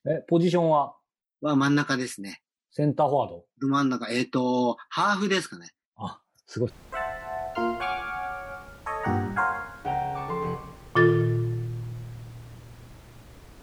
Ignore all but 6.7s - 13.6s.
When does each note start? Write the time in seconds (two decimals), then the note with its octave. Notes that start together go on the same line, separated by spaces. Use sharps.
6.92 C5 E5 F#5 A5
7.55 A#2 F4 A#4 C6 F6
7.80 C#5 F#5 G#5 C#6 D6 F6
8.86 A4 C#5 D#5
9.03 G2 A#2 G4 F#5 A#5
9.36 A#4 C5 C#5 F5 F#5 G#5
9.85 C#2 F#5 G5 A#5
10.15 A5 C#6 D6
10.28 F3 A4 C6
10.42 F1 F#5
10.95 A#2 D#3 F4 A4 A6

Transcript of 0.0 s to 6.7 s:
え、ポジションは？は真ん中ですね。センターフォワードど真ん中、えっ、と、ハーフですかね。あ、すごい。